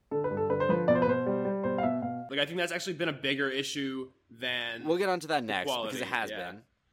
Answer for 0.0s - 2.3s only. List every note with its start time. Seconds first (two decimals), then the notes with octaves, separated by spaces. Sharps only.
0.11 D3 A4
0.24 B4
0.31 G2
0.37 A4
0.50 D3 B4
0.60 C5
0.69 F3 B4
0.88 B2 D5
0.95 C5
1.02 B4
1.07 B2 C5
1.26 G3
1.45 G3
1.64 B2 C5
1.78 F5
1.83 B2 E5
2.02 B2 F5